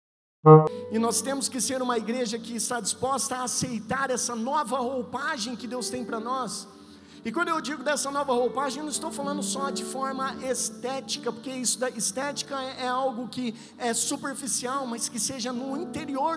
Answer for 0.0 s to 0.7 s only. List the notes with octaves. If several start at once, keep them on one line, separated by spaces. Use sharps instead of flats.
D#3